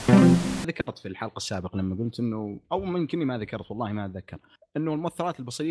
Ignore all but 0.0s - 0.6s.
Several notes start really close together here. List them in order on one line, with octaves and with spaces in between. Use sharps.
B2 G3 C4 F3